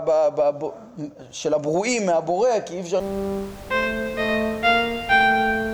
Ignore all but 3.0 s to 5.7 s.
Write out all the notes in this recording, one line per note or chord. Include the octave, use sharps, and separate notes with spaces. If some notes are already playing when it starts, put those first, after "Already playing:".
Already playing: G3
A3 C5
A3 D#5
A#3 F5
A3 G5